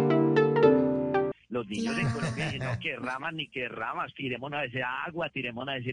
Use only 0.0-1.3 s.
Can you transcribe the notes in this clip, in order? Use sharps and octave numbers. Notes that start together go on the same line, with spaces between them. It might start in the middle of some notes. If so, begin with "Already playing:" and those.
Already playing: D3 G3 A#3
E4
A4
A#4
F2 C3 G3 D4 A4
G4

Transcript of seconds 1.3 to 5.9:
Los niños en. Colombia dicen, no, que ramas ni que ramas, tirémonos a ese agua, tirémonos a ese